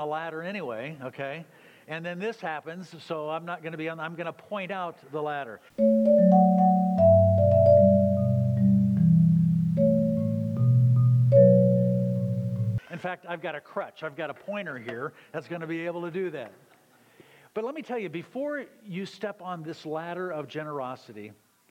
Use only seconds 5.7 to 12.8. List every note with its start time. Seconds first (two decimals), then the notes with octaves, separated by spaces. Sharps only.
5.78 A3 C#5
6.06 D5
6.18 F#3
6.32 F#5
6.58 F#3 F#5
6.98 G2 E5
7.38 B2 D5
7.51 E5
7.66 D5
7.77 G3
8.17 B2
8.57 G3
8.97 E3
9.37 E3
9.77 A3 C#5
10.17 A2
10.57 B2
10.96 B2
11.32 C#5
11.36 F#3 B4
11.76 F#3
12.16 A2
12.56 A2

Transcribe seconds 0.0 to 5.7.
a ladder anyway, okay? And then this happens, so I'm not going to be on, I'm going to point out the ladder.